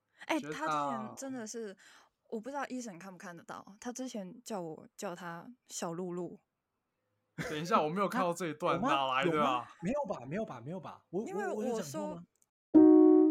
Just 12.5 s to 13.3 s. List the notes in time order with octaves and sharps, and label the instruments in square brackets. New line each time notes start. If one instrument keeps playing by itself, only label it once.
[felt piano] D#4 [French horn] F#4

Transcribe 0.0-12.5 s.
哎，他之前真的是。我不知道医生看不看得到，他之前叫我叫他小露露。等一下，我没有看到这一段，哪来的啊？没有吧？没有吧？没有吧？我因为我说